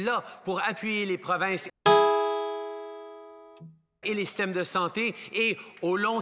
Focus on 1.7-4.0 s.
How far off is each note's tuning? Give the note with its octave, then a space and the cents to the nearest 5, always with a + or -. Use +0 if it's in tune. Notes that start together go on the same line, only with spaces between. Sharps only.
E4 -5 G#4 +0